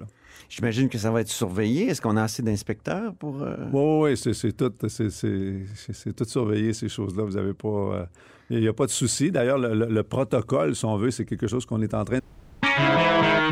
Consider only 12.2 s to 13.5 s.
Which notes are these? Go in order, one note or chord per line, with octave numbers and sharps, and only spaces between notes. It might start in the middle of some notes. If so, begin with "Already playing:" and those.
C#4 A#5 D6
G#2 C#3 E4
E3
D#3